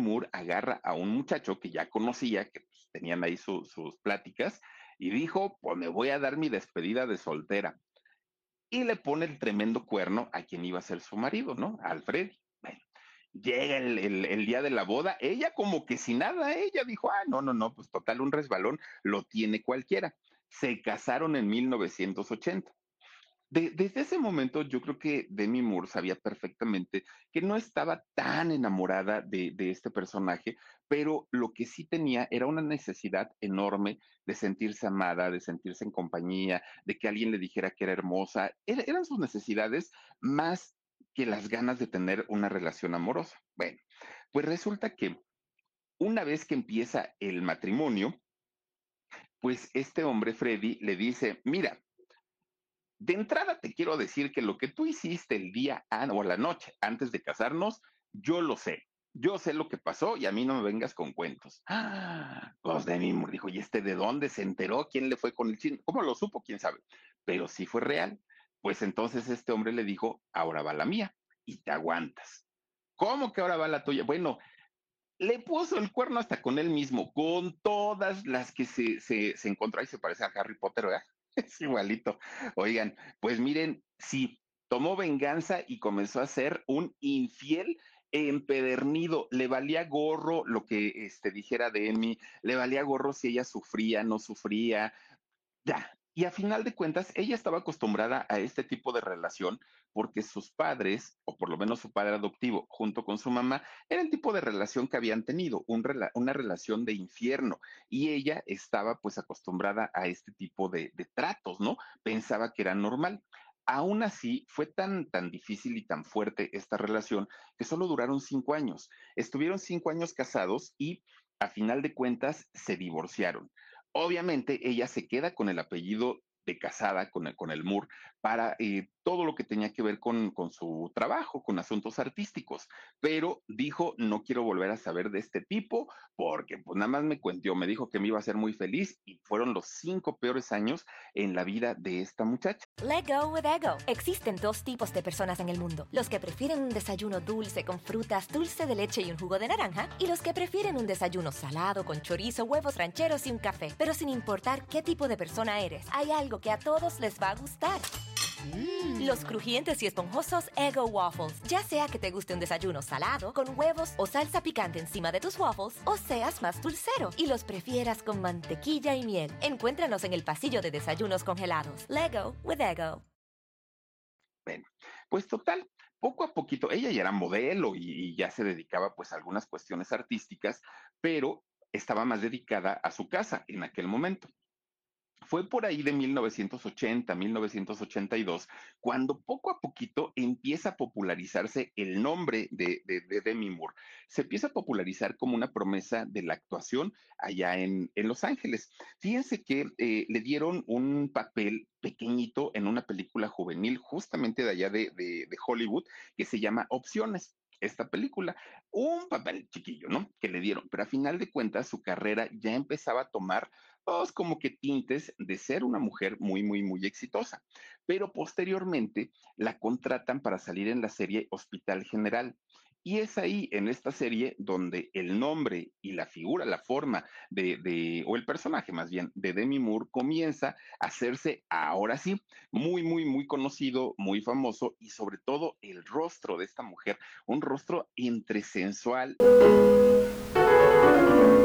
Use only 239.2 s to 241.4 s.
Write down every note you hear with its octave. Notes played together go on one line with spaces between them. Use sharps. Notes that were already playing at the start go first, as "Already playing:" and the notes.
Already playing: G#3 B3
G#3 B3
F#4 A4
G#4 B4
A4 C#5
G#4 B4
D4 F#4
C#4 F4
B3 D4
A3 C#4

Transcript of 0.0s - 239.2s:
Moore agarra a un muchacho que ya conocía, que pues, tenían ahí su, sus pláticas, y dijo, pues me voy a dar mi despedida de soltera. Y le pone el tremendo cuerno a quien iba a ser su marido, ¿no? Alfred. Bueno, llega el, el, día de la boda, ella como que sin nada, ella dijo, ah, no, no, no, pues total, un resbalón lo tiene cualquiera. Se casaron en 1980 de, desde ese momento yo creo que Demi Moore sabía perfectamente que no estaba tan enamorada de, este personaje, pero lo que sí tenía era una necesidad enorme de sentirse amada, de sentirse en compañía, de que alguien le dijera que era hermosa. Era, eran sus necesidades más que las ganas de tener una relación amorosa. Bueno, pues resulta que una vez que empieza el matrimonio, pues este hombre, Freddy, le dice, mira, de entrada te quiero decir que lo que tú hiciste el día o la noche antes de casarnos, yo lo sé. Yo sé lo que pasó y a mí no me vengas con cuentos. Ah, pues Demi Moore dijo, ¿y este de dónde se enteró? ¿Quién le fue con el chino? ¿Cómo lo supo? ¿Quién sabe? Pero sí fue real. Pues entonces este hombre le dijo, ahora va la mía y te aguantas. ¿Cómo que ahora va la tuya? Bueno, le puso el cuerno hasta con él mismo, con todas las que se, se, se encontró y se parece a Harry Potter, ¿verdad? Es igualito. Oigan, pues miren, sí, tomó venganza y comenzó a ser un infiel empedernido, le valía gorro lo que este, dijera de Emi, le valía gorro si ella sufría, no sufría, ya. Y a final de cuentas, ella estaba acostumbrada a este tipo de relación porque sus padres, o por lo menos su padre adoptivo, junto con su mamá, era el tipo de relación que habían tenido, un una relación de infierno. Y ella estaba pues acostumbrada a este tipo de, de tratos, ¿no? Pensaba que era normal. Aún así, fue tan, tan difícil y tan fuerte esta relación que solo duraron cinco años. Estuvieron cinco años casados y a final de cuentas se divorciaron. Obviamente ella se queda con el apellido de casada con el, con el Moore para eh, todo lo que tenía que ver con, con, su trabajo, con asuntos artísticos, pero dijo, no quiero volver a saber de este tipo porque pues nada más me cuentió, me dijo que me iba a ser muy feliz y fueron los cinco peores años en la vida de esta muchacha. Let go with ego. Existen dos tipos de personas en el mundo, los que prefieren un desayuno dulce con frutas, dulce de leche y un jugo de naranja, y los que prefieren un desayuno salado con chorizo, huevos rancheros y un café. Pero sin importar qué tipo de persona eres, hay algo que a todos les va a gustar. Mm. Los crujientes y esponjosos Ego Waffles. Ya sea que te guste un desayuno salado, con huevos o salsa picante encima de tus waffles, o seas más dulcero y los prefieras con mantequilla y miel. Encuéntranos en el pasillo de desayunos congelados. Lego with Ego. Bueno, pues total, poco a poquito, ella ya era modelo y, y ya se dedicaba pues a algunas cuestiones artísticas, pero estaba más dedicada a su casa en aquel momento. Fue por ahí de 1980, 1982, cuando poco a poquito empieza a popularizarse el nombre de, Demi Moore. Se empieza a popularizar como una promesa de la actuación allá en, Los Ángeles. Fíjense que eh, le dieron un papel pequeñito en una película juvenil justamente de allá de, de Hollywood que se llama Opciones esta película. Un papel chiquillo, ¿no? Que le dieron, pero a final de cuentas su carrera ya empezaba a tomar todos como que tintes de ser una mujer muy, muy, muy exitosa. Pero posteriormente la contratan para salir en la serie Hospital General. Y es ahí, en esta serie, donde el nombre y la figura, la forma de, o el personaje más bien, de Demi Moore comienza a hacerse, ahora sí, muy, muy, muy conocido, muy famoso y sobre todo el rostro de esta mujer, un rostro entre sensual,